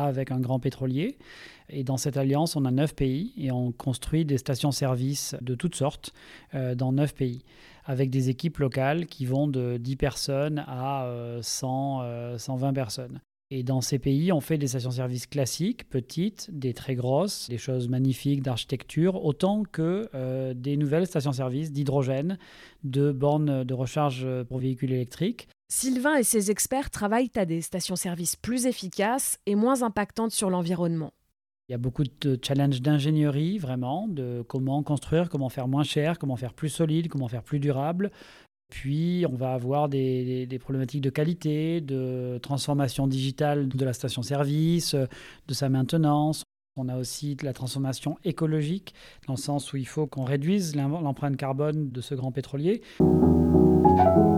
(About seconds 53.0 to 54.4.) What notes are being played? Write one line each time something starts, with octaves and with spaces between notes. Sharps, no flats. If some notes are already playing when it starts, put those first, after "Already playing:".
Already playing: E2 D#3 F#3
E2
D#3 F#3
F#2 G#5
F#5
E5
E3 G#3